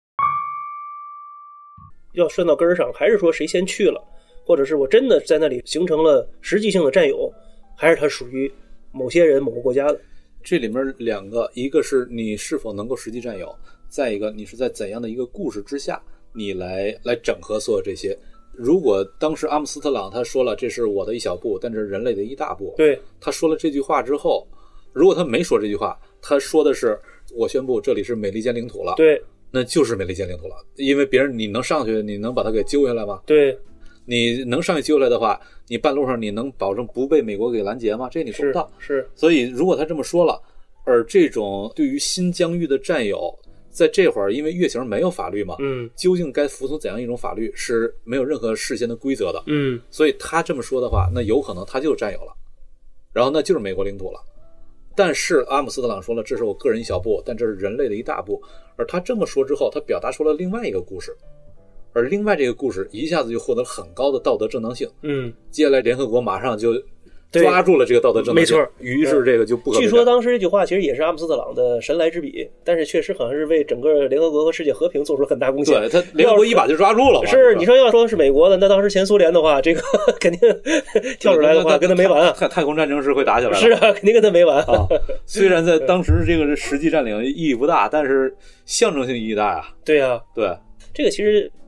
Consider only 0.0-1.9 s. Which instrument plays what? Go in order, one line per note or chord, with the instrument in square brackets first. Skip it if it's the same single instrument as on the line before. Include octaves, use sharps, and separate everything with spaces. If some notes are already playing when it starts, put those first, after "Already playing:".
[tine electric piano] C#6 D6